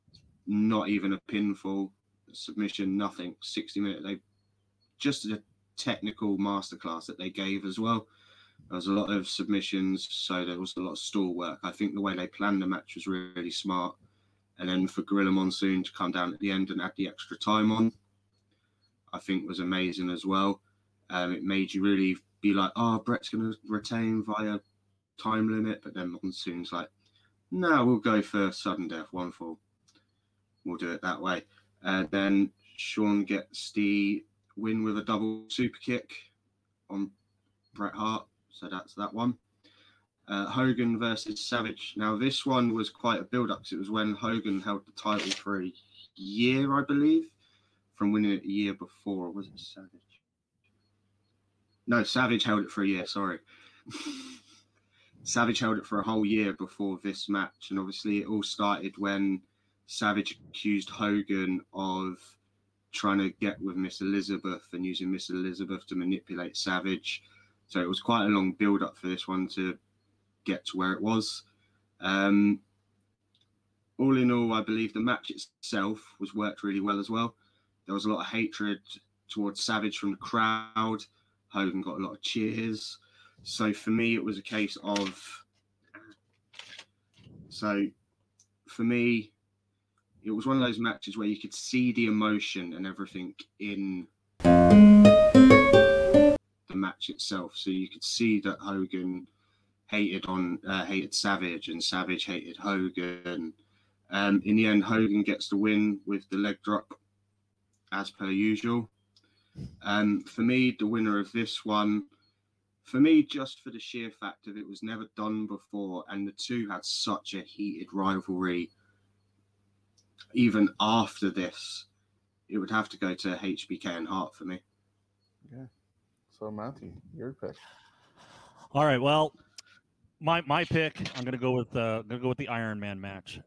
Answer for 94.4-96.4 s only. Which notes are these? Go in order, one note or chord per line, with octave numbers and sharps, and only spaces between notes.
F2
G#3
D#5
C4
C#5
G4
D4